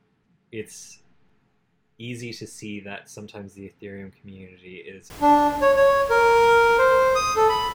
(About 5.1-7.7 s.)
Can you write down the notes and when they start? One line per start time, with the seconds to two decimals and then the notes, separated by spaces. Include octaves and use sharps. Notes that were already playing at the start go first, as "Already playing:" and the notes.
5.21 D4
5.62 C#5
5.76 C#5
6.10 A#4
6.79 C5
7.15 D#6
7.36 A4
7.49 B5